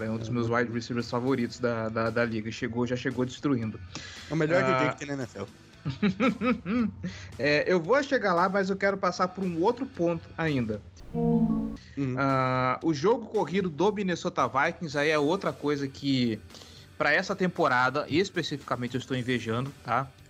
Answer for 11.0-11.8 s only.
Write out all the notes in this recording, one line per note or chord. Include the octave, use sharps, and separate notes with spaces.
E3 A#3
A3
C#4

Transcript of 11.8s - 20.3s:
Uhum. Uh, o jogo corrido do Minnesota Vikings aí é outra coisa que, para essa temporada, especificamente, eu estou invejando, tá?